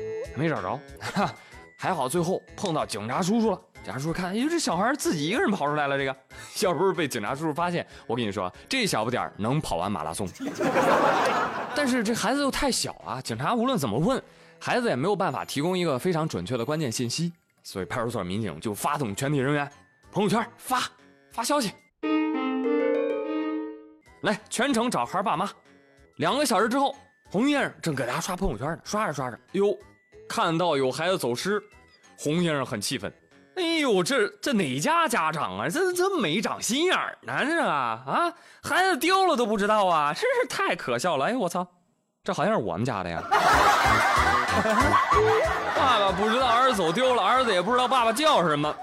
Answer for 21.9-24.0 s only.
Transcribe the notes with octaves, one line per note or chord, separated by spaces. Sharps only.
D#4 A4
C4 A4
D4 A#4
C5
C#5
A4
D#4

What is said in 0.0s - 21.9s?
没找着。哈，还好最后碰到警察叔叔了。警察叔叔看，哎呦，这小孩自己一个人跑出来了。这个要不是被警察叔叔发现，我跟你说，这小不点儿能跑完马拉松。但是这孩子又太小啊，警察无论怎么问，孩子也没有办法提供一个非常准确的关键信息。所以派出所民警就发动全体人员，朋友圈发发消息，